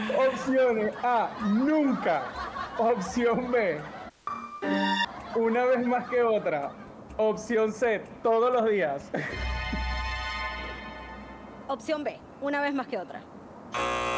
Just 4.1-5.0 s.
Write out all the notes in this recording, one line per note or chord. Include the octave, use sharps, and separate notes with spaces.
D6
G3 D4 G4 A#5 A6